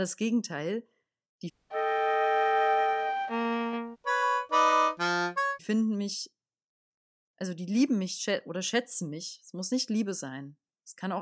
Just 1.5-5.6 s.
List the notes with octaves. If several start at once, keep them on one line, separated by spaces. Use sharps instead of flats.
A4 D#5 G5
A#3
B4 C#5
D#4 B4 D5
F3
C#5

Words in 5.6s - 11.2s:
finden mich, also die lieben mich oder schätzen mich. Es muss nicht Liebe sein. Es kann auch